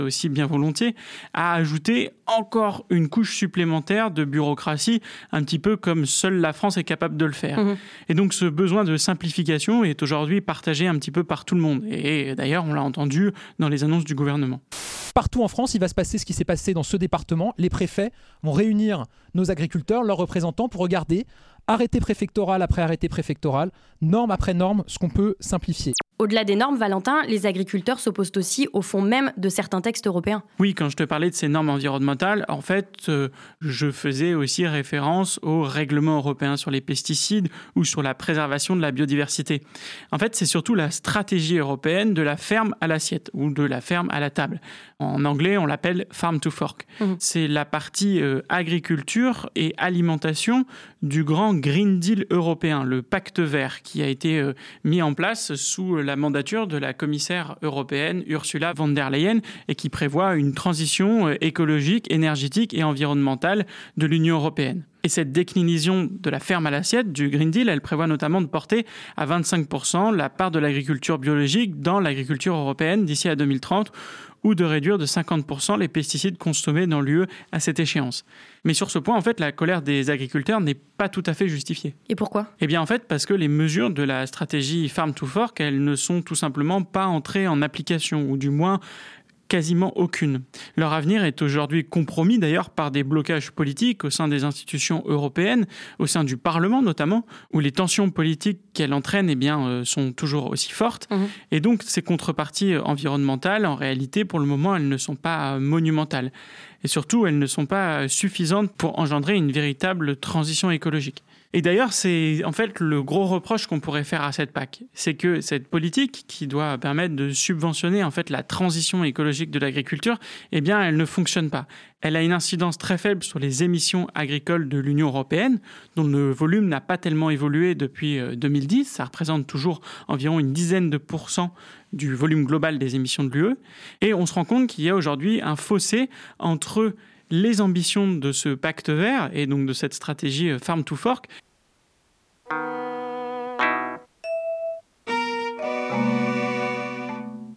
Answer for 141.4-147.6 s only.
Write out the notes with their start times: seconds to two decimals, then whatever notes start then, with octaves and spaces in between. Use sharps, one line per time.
142.51 D#3 B3
143.59 B2 D#4 E4
144.24 E5
145.08 B3 A#4
145.59 B3 F#4 D5 D#5 F#5
145.90 C3 G#3 A#3
147.09 A3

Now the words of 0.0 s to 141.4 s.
aussi bien volontiers, a ajouté encore une couche supplémentaire de bureaucratie, un petit peu comme seule la France est capable de le faire. Mhm. Et donc ce besoin de simplification est aujourd'hui partagé un petit peu par tout le monde. Et d'ailleurs, on l'a entendu dans les annonces du gouvernement. Partout en France, il va se passer ce qui s'est passé dans ce département. Les préfets vont réunir nos agriculteurs, leurs représentants, pour regarder arrêté préfectoral après arrêté préfectoral, norme après norme, ce qu'on peut simplifier. Au-delà des normes, Valentin, les agriculteurs s'opposent aussi au fond même de certains textes européens. Oui, quand je te parlais de ces normes environnementales, en fait, euh, je faisais aussi référence au règlement européen sur les pesticides ou sur la préservation de la biodiversité. En fait, c'est surtout la stratégie européenne de la ferme à l'assiette ou de la ferme à la table. En anglais, on l'appelle farm to fork. Mhm. C'est la partie euh, agriculture et alimentation du grand Green Deal européen, le pacte vert qui a été euh, mis en place sous la la mandature de la commissaire européenne Ursula von der Leyen et qui prévoit une transition euh, écologique, énergétique et environnementale de l'Union européenne. Et cette déclinaison de la ferme à l'assiette du Green Deal, elle prévoit notamment de porter à 25% la part de l'agriculture biologique dans l'agriculture européenne d'ici à 2030 ou de réduire de 50% les pesticides consommés dans l'UE à cette échéance. Mais sur ce point, en fait, la colère des agriculteurs n'est pas tout à fait justifiée. Et pourquoi? Eh bien, en fait, parce que les mesures de la stratégie Farm to Fork, elles ne sont tout simplement pas entrées en application, ou du moins, quasiment aucune. Leur avenir est aujourd'hui compromis d'ailleurs par des blocages politiques au sein des institutions européennes, au sein du Parlement notamment, où les tensions politiques qu'elles entraînent eh bien, euh, sont toujours aussi fortes. Mhm. Et donc ces contreparties environnementales, en réalité, pour le moment, elles ne sont pas monumentales. Et surtout, elles ne sont pas suffisantes pour engendrer une véritable transition écologique. Et d'ailleurs, c'est en fait le gros reproche qu'on pourrait faire à cette PAC, c'est que cette politique qui doit permettre de subventionner en fait la transition écologique de l'agriculture, eh bien, elle ne fonctionne pas. Elle a une incidence très faible sur les émissions agricoles de l'Union européenne, dont le volume n'a pas tellement évolué depuis 2010. Euh, Ça représente toujours environ une dizaine de pourcents du volume global des émissions de l'UE. Et on se rend compte qu'il y a aujourd'hui un fossé entre les ambitions de ce pacte vert et donc de cette stratégie euh, Farm to Fork